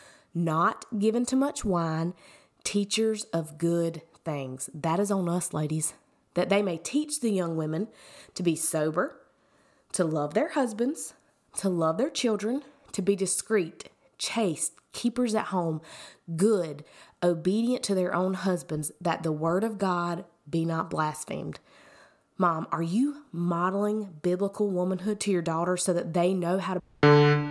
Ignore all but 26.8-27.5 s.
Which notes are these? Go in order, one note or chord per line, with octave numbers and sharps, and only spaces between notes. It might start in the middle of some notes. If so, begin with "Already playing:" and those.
D3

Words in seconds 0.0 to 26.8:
not given to much wine, teachers of good things. That is on us, ladies, that they may teach the young women to be sober, to love their husbands, to love their children, to be discreet, chaste, keepers at home, good, obedient to their own husbands, that the word of God be not blasphemed. Mom, are you modeling biblical womanhood to your daughter so that they know how to